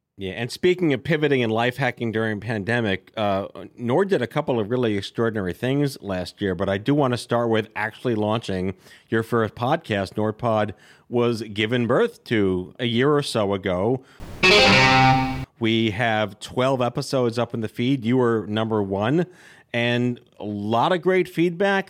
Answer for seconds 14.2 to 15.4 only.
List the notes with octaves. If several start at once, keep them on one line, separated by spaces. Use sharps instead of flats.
F#3
G#3
C4
G2
C3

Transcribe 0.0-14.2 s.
Yeah, and speaking of pivoting and life hacking during pandemic, uh, Nord did a couple of really extraordinary things last year. But I do want to start with actually launching your first podcast. NordPod was given birth to a year or so ago.